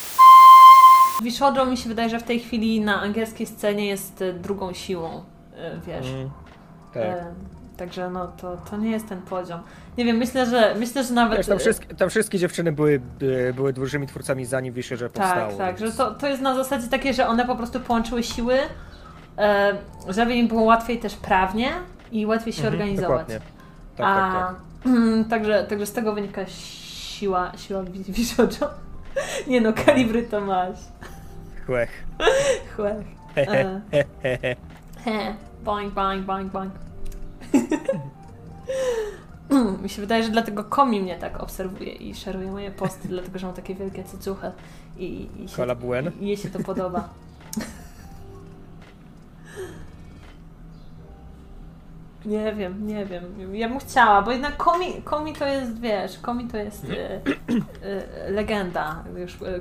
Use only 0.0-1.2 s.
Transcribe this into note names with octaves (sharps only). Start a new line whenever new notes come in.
C6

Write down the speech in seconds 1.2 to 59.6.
Wishojo mi się wydaje, że w tej chwili na angielskiej scenie jest e, drugą siłą, wiesz. Mm, tak. E, Także no to, to nie jest ten poziom. Nie wiem, myślę, że myślę, że nawet. Wiesz, tam, e, wszystkie, tam wszystkie dziewczyny były, e, były dużymi twórcami zanim wiszę, że powstało. Tak, tak, że więc- to, to jest na zasadzie takie, że one po prostu połączyły siły, e, żeby im było łatwiej też prawnie i łatwiej się Mhm, organizować. Dokładnie. Tak, A, tak, tak. Także, także z tego wynika siła, siła Wi- Wishojo. Nie no, kalibry to masz. Chłech. Chłech. Boing, boing, boing, boing. Mi się wydaje, że dlatego Komi mnie tak obserwuje i szeruje moje posty, dlatego że mam takie wielkie cycuchy i, i, się, Buen. i jej się to podoba. Nie wiem, nie wiem. Ja bym chciała, bo jednak Komi, Komi to jest, wiesz, Komi to jest e, e, legenda. Już e,